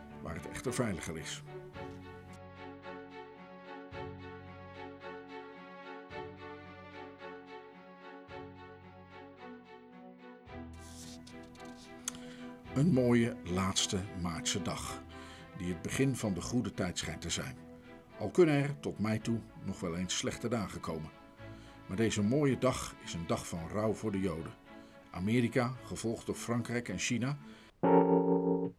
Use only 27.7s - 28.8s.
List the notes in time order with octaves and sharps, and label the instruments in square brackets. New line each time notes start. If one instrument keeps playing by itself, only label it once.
[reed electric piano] F3 C#4 G4 A4 A#4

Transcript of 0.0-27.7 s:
waar het echter veiliger is. Een mooie laatste maartse dag, die het begin van de goede tijd schijnt te zijn. Al kunnen er tot mij toe nog wel eens slechte dagen komen. Maar deze mooie dag is een dag van rouw voor de Joden. Amerika, gevolgd door Frankrijk en China,